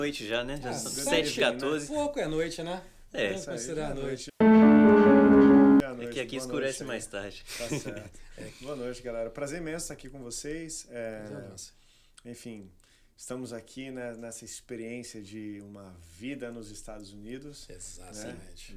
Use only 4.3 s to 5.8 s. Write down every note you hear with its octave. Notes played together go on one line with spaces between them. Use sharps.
A3
D4
G#3
C#4
G#3
C#4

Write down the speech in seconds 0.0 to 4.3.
noite já, né? Já Ah, são sete, 7h14. Pouco é noite, né? É. Isso aí, já a é noite.